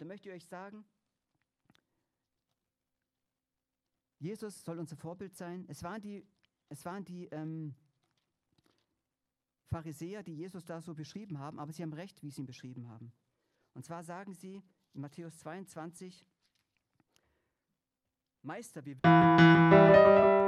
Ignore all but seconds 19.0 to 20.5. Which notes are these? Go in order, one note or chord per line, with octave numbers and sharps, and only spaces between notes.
E3 F5
E3
E3
E3
G3 E5
G3 D5
D#5
G3
E5
G3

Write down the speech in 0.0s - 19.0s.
möchte ich euch sagen, Jesus soll unser Vorbild sein. Es waren die, es waren die ähm, Pharisäer, die Jesus da so beschrieben haben, aber sie haben recht, wie sie ihn beschrieben haben. Und zwar sagen sie in Matthäus 22, Meister, wir